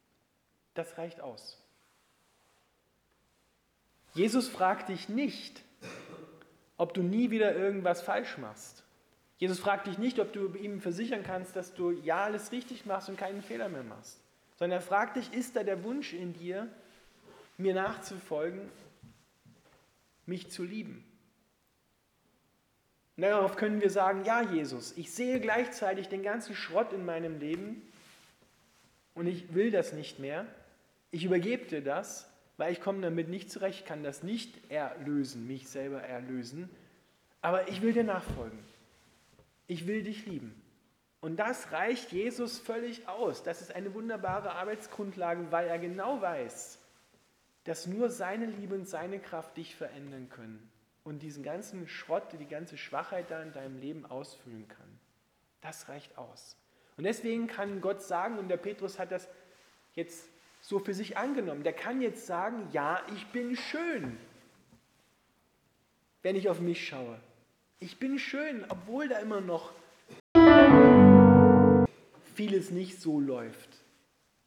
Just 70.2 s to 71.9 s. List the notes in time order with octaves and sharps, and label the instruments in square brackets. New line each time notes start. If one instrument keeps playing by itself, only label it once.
[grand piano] E4
D4
C#4
D3 B3
G2
A#3
D3
D3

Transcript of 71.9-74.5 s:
vieles nicht so läuft.